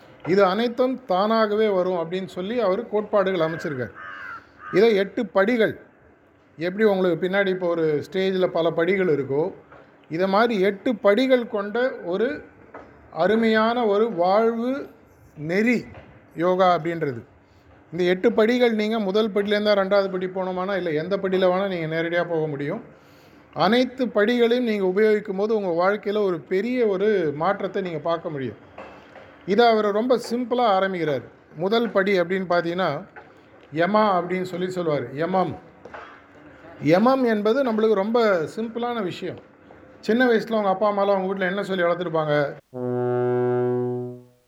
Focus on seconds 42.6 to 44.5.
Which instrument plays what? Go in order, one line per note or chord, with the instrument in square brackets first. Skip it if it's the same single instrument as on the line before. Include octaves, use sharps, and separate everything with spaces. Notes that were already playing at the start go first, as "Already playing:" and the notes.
[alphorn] B2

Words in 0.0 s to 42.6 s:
இது அனைத்தும் தானாகவே வரும் அப்படின்னு சொல்லி அவர் கோட்பாடுகள் அமைச்சிருக்கார். இதை எட்டு படிகள் எப்படி உங்களுக்கு பின்னாடி இப்போ ஒரு ஸ்டேஜில் பல படிகள் இருக்கோ இதை மாதிரி எட்டு படிகள் கொண்ட ஒரு அருமையான ஒரு வாழ்வு நெறி யோகா அப்படின்றது. இந்த எட்டு படிகள் நீங்கள் முதல் படியிலேருந்தா ரெண்டாவது படி போனோமானா இல்லை எந்த படியில் வேணால் நீங்கள் நேரடியாக போக முடியும். அனைத்து படிகளையும் நீங்கள் உபயோகிக்கும் போது உங்கள் வாழ்க்கையில் ஒரு பெரிய ஒரு மாற்றத்தை நீங்கள் பார்க்க முடியும். இதை அவர் ரொம்ப சிம்பிளாக ஆரம்பிக்கிறார். முதல் படி அப்படின்னு பார்த்தீங்கன்னா யமா அப்படின்னு சொல்லி சொல்லுவார். யமம். யமம் என்பது நம்மளுக்கு ரொம்ப சிம்பிளான விஷயம். சின்ன வயசில் அவங்க அப்பா அம்மாலாம் அவங்க வீட்டில் என்ன சொல்லி வளர்த்துருப்பாங்க?